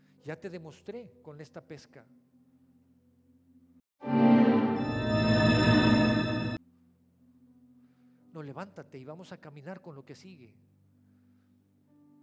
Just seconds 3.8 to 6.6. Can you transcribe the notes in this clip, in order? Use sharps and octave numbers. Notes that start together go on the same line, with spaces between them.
A2 C#3 A#3 C4 D4 G4
A1 E2 B2 D#4 E6 A6